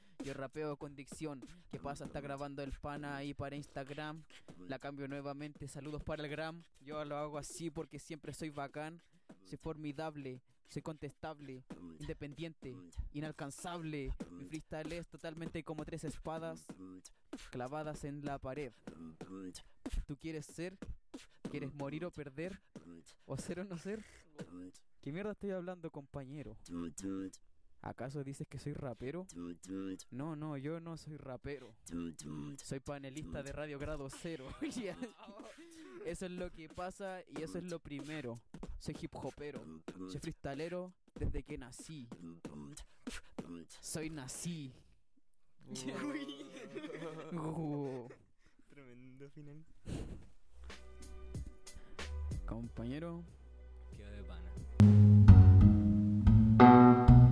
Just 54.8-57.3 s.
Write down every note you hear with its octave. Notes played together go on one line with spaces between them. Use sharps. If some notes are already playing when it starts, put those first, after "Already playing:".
Already playing: G#2
F#2
G#2
A2
B2
B2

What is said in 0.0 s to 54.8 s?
Yo rapeo con dicción. ¿Qué pasa? Está grabando el pana ahí para Instagram. La cambio nuevamente. Saludos para el gram. Yo lo hago así porque siempre soy bacán. Soy formidable. Soy contestable. Independiente. Inalcanzable. Mi freestyle es totalmente como tres espadas clavadas en la pared. ¿Tú quieres ser? ¿Quieres morir o perder? ¿O ser o no ser? ¿Qué mierda estoy hablando, compañero? ¿Acaso dices que soy rapero? No, no, yo no soy rapero. Soy panelista de Radio Grado Cero. Eso es lo que pasa y eso es lo primero. Soy hip hopero. Soy freestalero desde que nací. Soy nací. Uh, Tremendo final. Compañero, Quedó de pana.